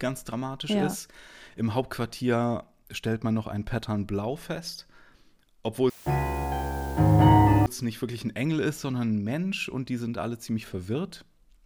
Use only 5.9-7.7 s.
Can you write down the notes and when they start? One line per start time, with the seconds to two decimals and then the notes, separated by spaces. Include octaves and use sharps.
6.06 C#2 F#4 B6 D#7
6.22 B4
6.52 G5
6.97 D#2 G#2 G#3
7.19 C#2 B2 D#4 F#5 A#5 B6
7.46 D4 D#6 E7